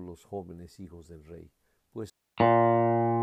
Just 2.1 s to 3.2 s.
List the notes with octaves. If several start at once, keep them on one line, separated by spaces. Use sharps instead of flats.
A#2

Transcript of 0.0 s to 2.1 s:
los jóvenes hijos del rey pues